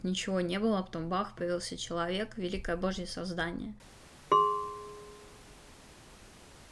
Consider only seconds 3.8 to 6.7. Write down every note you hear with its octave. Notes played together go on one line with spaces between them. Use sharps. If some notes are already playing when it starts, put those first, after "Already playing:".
G#4 C6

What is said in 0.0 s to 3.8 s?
Ничего не было, а потом бах, появился человек, великое божье создание.